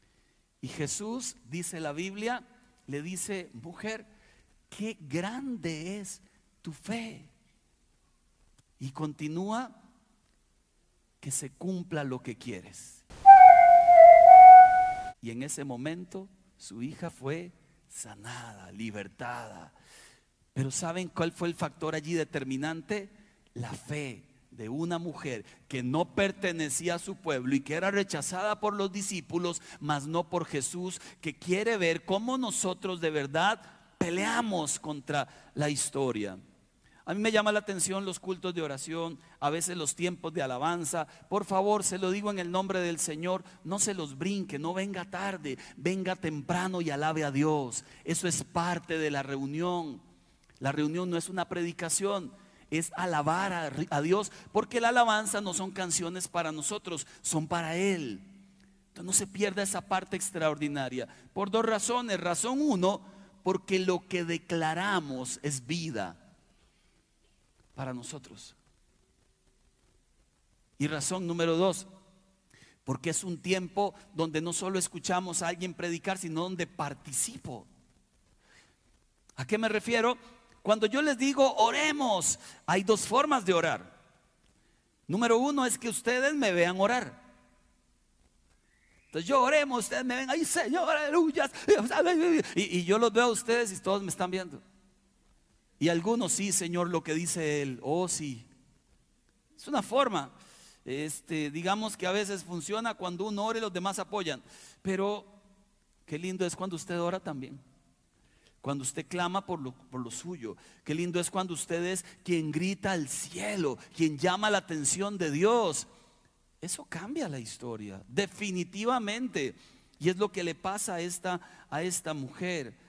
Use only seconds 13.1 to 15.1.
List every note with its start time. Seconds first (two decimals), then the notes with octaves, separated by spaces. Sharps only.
13.26 G5
13.37 F#5
13.48 F5
13.87 F5
13.96 E5
14.05 F5
14.25 F#5